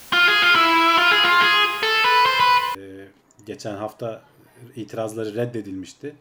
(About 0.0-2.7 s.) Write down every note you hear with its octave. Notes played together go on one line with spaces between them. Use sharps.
F4
G#4
F4
E4
F4
G#4
F4
G#4
A4
B4
C5
B4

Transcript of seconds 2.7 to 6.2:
geçen hafta itirazları reddedilmişti.